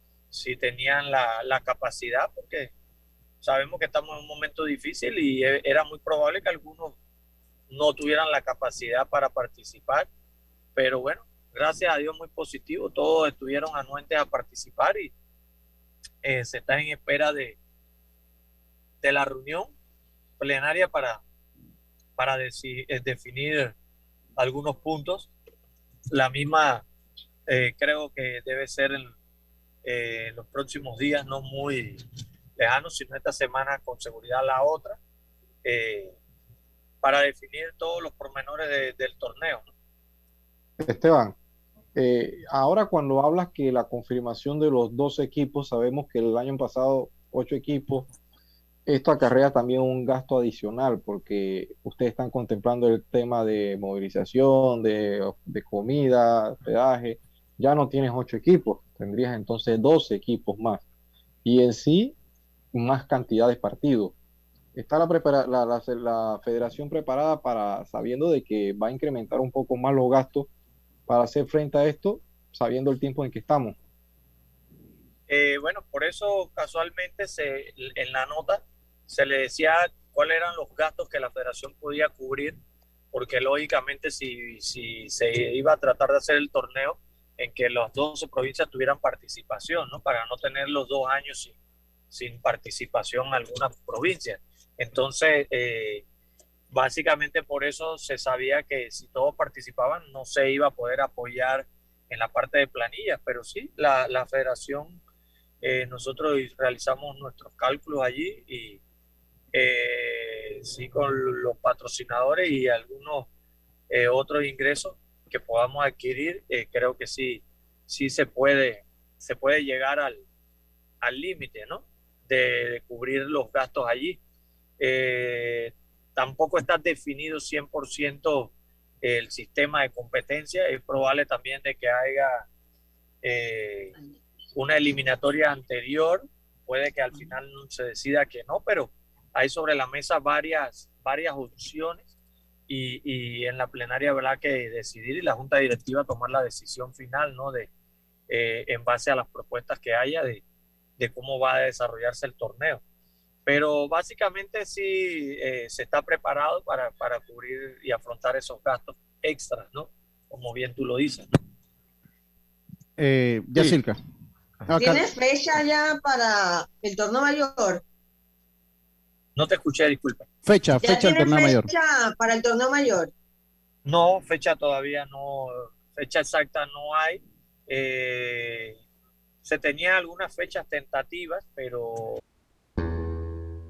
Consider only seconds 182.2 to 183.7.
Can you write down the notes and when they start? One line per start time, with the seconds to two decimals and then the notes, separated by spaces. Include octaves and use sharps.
182.78 E2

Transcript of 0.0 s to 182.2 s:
si tenían la, capacidad, porque sabemos que estamos en un momento difícil y e, era muy probable que algunos no tuvieran la capacidad para participar, pero bueno, gracias a Dios muy positivo, todos estuvieron anuentes a participar y eh, se está en espera de, de la reunión plenaria para, para eh, definir algunos puntos la misma eh, creo que debe ser eh, en, los próximos días, no muy lejanos, sino esta semana con seguridad la otra, eh, para definir todos los pormenores del torneo. Esteban, ahora cuando hablas que la confirmación de los dos equipos, sabemos que el año pasado ocho equipos esto acarrea también un gasto adicional porque ustedes están contemplando el tema de movilización, de, comida, hospedaje. Ya no tienes ocho equipos, tendrías entonces 12 equipos más. Y en sí, más cantidad de partidos. ¿Está la, la, la, federación preparada para, sabiendo de que va a incrementar un poco más los gastos para hacer frente a esto, sabiendo el tiempo en que estamos? Eh, bueno, por eso casualmente se, en la nota se le decía cuáles eran los gastos que la federación podía cubrir, porque lógicamente si, si se iba a tratar de hacer el torneo en que las 12 provincias tuvieran participación, ¿no? Para no tener los dos años sin, sin participación algunas provincias. Entonces, eh, básicamente por eso se sabía que si todos participaban no se iba a poder apoyar en la parte de planillas, pero sí, la, la federación, eh, nosotros realizamos nuestros cálculos allí y eh, sí con los patrocinadores y algunos eh, otros ingresos que podamos adquirir, eh, creo que sí, sí se puede, se puede llegar al límite, ¿no? De, cubrir los gastos allí. tampoco está definido 100% el sistema de competencia. Es probable también de que haya una eliminatoria anterior. Puede que al final se decida que no, pero hay sobre la mesa varias, varias opciones y, y, en la plenaria habrá que decidir y la junta directiva tomar la decisión final, ¿no? De, eh, en base a las propuestas que haya de, de, cómo va a desarrollarse el torneo. Pero básicamente sí eh, se está preparado para, para cubrir y afrontar esos gastos extras, ¿no? como bien tú lo dices. Eh, Yacilca. ¿Tienes fecha ya para el torneo mayor? No te escuché, disculpa. Fecha, fecha del torneo mayor. fecha para el torneo mayor? No, fecha todavía no, fecha exacta no hay. Eh, se tenía algunas fechas tentativas, pero